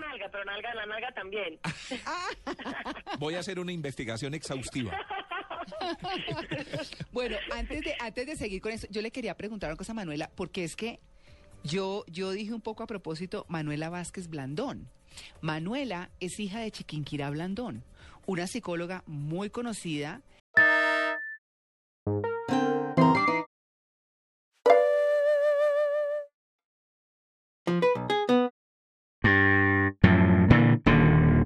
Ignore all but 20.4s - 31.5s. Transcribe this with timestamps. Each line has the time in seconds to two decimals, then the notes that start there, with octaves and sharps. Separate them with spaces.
20.57 D#4 A#4 E5 A6
22.07 G#2
22.24 A#4
22.48 D3 C4 G5
22.97 F#2 C#3 E3 C4 A#4 C6
23.15 G3 D4 D6 C7
23.28 E3 D#4
24.66 B4 D5 F5
27.67 F3
27.82 B4
27.95 B1
28.10 G#4
28.29 B3
29.24 G2
30.04 F#2 A2 F3
30.50 A#2 D3 E3
30.86 D#1 D#2 D3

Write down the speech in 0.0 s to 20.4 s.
La nalga, pero nalga, la nalga también. Voy a hacer una investigación exhaustiva. Bueno, antes de, antes de seguir con eso, yo le quería preguntar una cosa a Manuela, porque es que yo, yo dije un poco a propósito Manuela Vázquez Blandón. Manuela es hija de Chiquinquirá Blandón, una psicóloga muy conocida